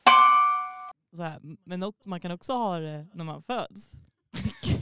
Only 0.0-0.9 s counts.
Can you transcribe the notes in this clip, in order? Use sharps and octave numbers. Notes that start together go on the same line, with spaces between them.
F#5 C6 D6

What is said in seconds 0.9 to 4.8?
Så här, men också, man kan också ha det när man föds.